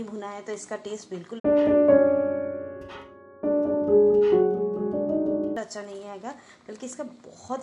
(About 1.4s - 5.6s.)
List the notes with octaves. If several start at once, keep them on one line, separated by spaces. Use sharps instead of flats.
D4 D5
D4 D5
C#4 C#5
D4 D5
D4 D5
G#3 G#4
G#3 G#4
F#3 F#4
G#3 G#4
G#3 G#4
D4 D5
D#4 D#5
D4 D5